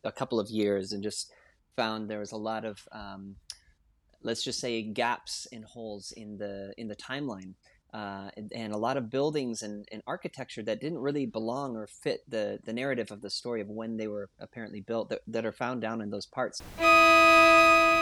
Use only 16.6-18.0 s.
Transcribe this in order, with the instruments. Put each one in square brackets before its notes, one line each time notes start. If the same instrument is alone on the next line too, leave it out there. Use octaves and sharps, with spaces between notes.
[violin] E4 D#6